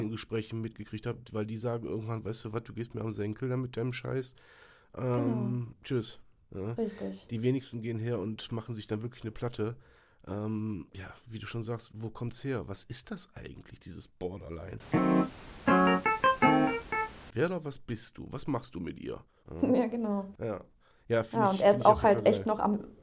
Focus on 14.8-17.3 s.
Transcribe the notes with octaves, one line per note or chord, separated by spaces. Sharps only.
D#3 F#3 A3 C4
F#3 A3 C#4 C5
A#4
A4
C5
D#3 A3 C4 A4
A#4
A4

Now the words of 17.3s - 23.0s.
Wer oder was bist du? Was machst du mit ihr? Ja, genau. Ja, ja, Ja, ich- und er ist auch halt echt noch am,